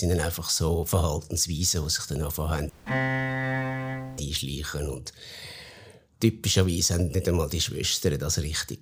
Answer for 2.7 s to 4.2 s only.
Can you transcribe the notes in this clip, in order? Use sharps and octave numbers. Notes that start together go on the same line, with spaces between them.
C3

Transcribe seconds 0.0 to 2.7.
sind einfach so Verhaltensweisen, die sich dann anfangen